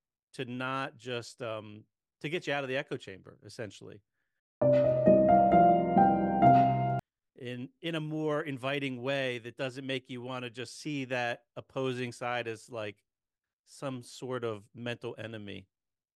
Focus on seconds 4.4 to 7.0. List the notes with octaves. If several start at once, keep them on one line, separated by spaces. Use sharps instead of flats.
C3 D5
D#5
C2 D#5
F5
F3 F5
C2 G5
C3 F5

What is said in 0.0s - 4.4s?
to not just um to get you out of the echo chamber essentially